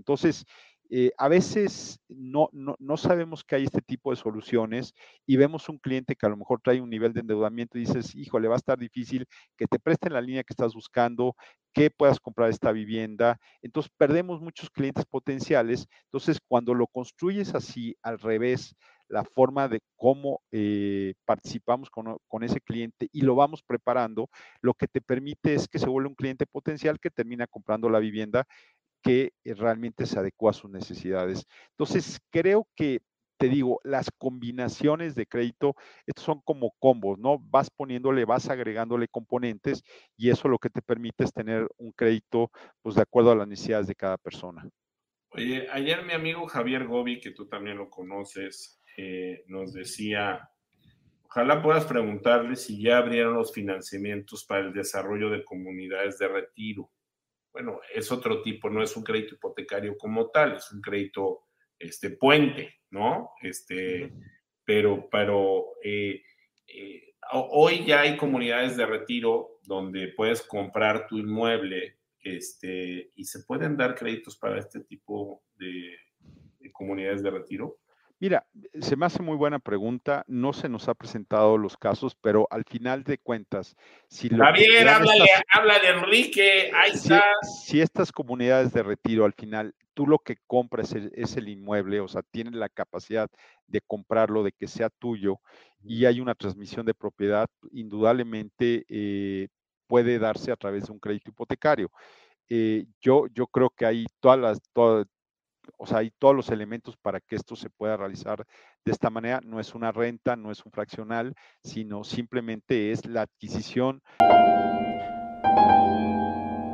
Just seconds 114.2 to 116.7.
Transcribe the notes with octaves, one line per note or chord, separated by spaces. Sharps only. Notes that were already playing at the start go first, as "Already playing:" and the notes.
Already playing: F5 G5
F5
G5
G#5
G5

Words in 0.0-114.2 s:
Entonces, eh, a veces no, no, sabemos que hay este tipo de soluciones y vemos un cliente que a lo mejor trae un nivel de endeudamiento y dices, híjole, va a estar difícil que te presten la línea que estás buscando, que puedas comprar esta vivienda. Entonces, perdemos muchos clientes potenciales. Entonces, cuando lo construyes así, al revés, la forma de cómo eh, participamos con, con, ese cliente y lo vamos preparando, lo que te permite es que se vuelva un cliente potencial que termina comprando la vivienda que eh, realmente se adecua a sus necesidades. Entonces, creo que te digo, las combinaciones de crédito, estos son como combos, ¿no? Vas poniéndole, vas agregándole componentes y eso lo que te permite es tener un crédito, pues de acuerdo a las necesidades de cada persona. Oye, ayer mi amigo Javier Gobi, que tú también lo conoces, eh, nos decía, ojalá puedas preguntarle si ya abrieron los financiamientos para el desarrollo de comunidades de retiro. Bueno, es otro tipo, no es un crédito hipotecario como tal, es un crédito este, puente, ¿no? Este, pero, pero eh, eh, hoy ya hay comunidades de retiro donde puedes comprar tu inmueble Este, ¿Y se pueden dar créditos para este tipo de comunidades de retiro? Mira, se me hace muy buena pregunta. No se nos ha presentado los casos, pero al final de cuentas, si lo Javier, háblale, háblale, Enrique, ahí si, está. Si estas comunidades de retiro al final, tú lo que compras es, el inmueble, o sea, tienes la capacidad de comprarlo, de que sea tuyo, y hay una transmisión de propiedad, indudablemente eh, puede darse a través de un crédito hipotecario. Eh, yo, yo creo que hay todas las, todas, o sea, hay todos los elementos para que esto se pueda realizar de esta manera. No es una renta, no es un fraccional, sino simplemente es la adquisición